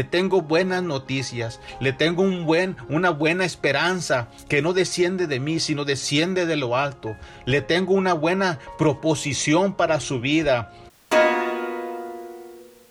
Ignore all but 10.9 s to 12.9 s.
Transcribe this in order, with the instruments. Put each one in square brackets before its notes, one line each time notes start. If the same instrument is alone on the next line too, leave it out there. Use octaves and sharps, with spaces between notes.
[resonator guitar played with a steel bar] A#3 B3 F4 F#4 D#5